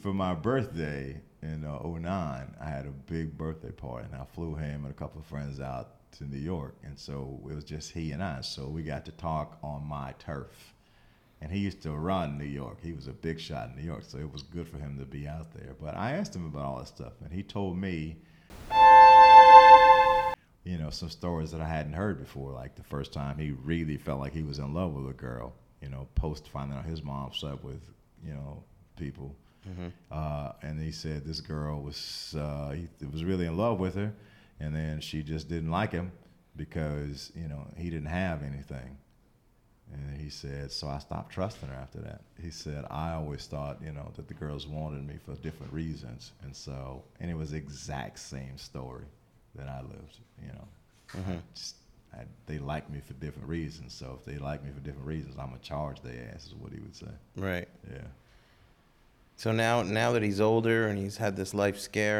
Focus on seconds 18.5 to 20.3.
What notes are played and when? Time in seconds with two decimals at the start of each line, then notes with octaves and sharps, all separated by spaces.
18.72 C5 A5